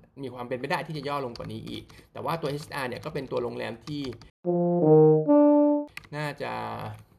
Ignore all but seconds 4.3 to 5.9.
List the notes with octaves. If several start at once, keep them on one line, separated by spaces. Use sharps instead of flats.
F3
D#3
D4